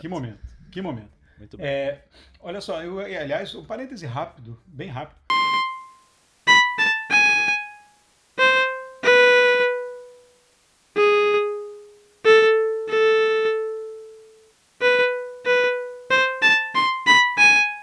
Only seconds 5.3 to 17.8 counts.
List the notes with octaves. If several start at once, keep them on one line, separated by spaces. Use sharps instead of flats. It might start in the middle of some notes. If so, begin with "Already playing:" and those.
Already playing: C6
B5
A5
G#5
C5
B4
G#4
A4
A4
B4
B4
C5
A5
C6
B5
G#5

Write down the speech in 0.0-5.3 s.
Que momento. Que momento. Muito bem. É, olha só, eu, aliás, um parêntese rápido, bem rápido.